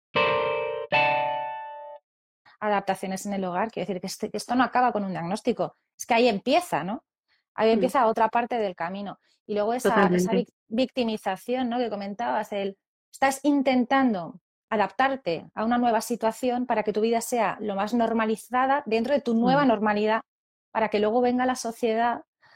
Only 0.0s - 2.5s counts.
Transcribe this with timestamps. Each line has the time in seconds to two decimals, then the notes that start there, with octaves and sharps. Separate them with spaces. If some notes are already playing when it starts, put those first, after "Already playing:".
0.16 A4 A#4 C5 D5
0.92 D5 D#5 F#5 A5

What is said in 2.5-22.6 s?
adaptaciones en el hogar. Quiero decir que, este, que esto no acaba con un diagnóstico, es que ahí empieza, ¿no? Ahí mm. empieza otra parte del camino. Y luego esa, esa, victimización ¿no? que comentabas, el estás intentando adaptarte a una nueva situación para que tu vida sea lo más normalizada dentro de tu nueva mm. normalidad, para que luego venga la sociedad